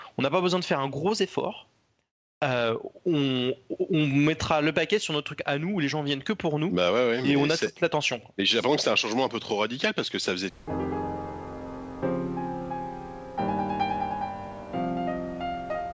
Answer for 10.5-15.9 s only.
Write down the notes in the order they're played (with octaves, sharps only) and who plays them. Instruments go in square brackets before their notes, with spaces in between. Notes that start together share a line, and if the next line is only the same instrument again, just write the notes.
[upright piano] F1 F2 D#3 [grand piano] G#4
[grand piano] G4
G#4
[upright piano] C#3 F3 C4 G4 [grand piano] C5
[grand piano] G#5
G#5
[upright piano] G1 G2 D#3 A#3 [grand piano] G5
[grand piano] G#5
G5
G#5
G5
G#5
G5
G#5
G5
[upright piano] C2 C3 F3 [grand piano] F5
[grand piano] F5
D#5
F5
D#5
F5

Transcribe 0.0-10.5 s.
on n'a pas besoin de faire un gros effort. Euh, on, on mettra le paquet sur notre truc à nous où les gens viennent que pour nous Bah ouais, ouais. et on a toute l'attention. Et j'ai l'impression que c'est un changement un peu trop radical parce que ça faisait